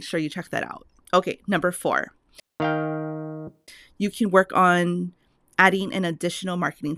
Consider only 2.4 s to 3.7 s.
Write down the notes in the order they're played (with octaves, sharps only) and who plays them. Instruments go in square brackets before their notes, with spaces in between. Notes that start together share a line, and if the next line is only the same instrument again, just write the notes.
[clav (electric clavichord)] D#3 F5 G5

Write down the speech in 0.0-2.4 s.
sure you check that out. Okay, number four,